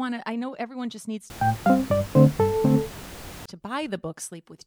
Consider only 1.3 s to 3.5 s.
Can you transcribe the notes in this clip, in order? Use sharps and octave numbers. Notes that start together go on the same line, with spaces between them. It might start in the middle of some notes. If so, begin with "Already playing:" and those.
A2 G5
G3 C4 F5
G2 D5
D3 A3 C4 C5
G2 A4
D3 A3 C4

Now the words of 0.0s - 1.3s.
want to. I know everyone just needs